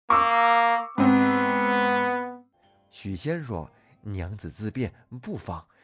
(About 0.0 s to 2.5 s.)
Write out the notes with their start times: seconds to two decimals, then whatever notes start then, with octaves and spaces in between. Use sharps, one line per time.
0.10 A#3 C#6 D6 E6
0.98 G#2 B3 C4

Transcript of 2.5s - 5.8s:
许仙说：“娘子自便，不妨。